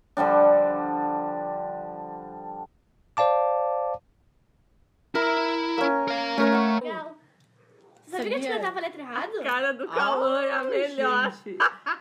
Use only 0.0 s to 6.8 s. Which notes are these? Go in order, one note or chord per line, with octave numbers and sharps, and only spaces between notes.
D3 F3 G3 D4
C5 D5 F5 A5 D6
E4 A#4
A#3 C#4
A#4 F5
A3 C#4 A#4 C#5
F#5 C#6